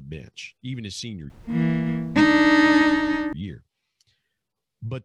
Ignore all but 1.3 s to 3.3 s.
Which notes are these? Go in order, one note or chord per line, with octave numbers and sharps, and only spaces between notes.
E3 A#3
D4 D#4